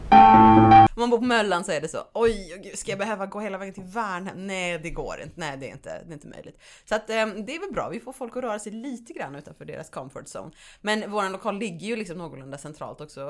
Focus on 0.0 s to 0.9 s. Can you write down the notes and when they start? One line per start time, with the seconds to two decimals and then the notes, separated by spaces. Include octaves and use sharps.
0.12 A3 G5
0.34 A2
0.57 A2
0.71 G5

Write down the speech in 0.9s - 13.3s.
Om man bor på Möllan så är det så. Oj, gud, ska jag behöva gå hela vägen till Värnhem? Nej, det går inte. Nej, det är inte, det är inte möjligt. Så att eh, det är väl bra. Vi får folk att röra sig lite grann utanför deras comfort zone. Men våran lokal ligger ju liksom någorlunda centralt också.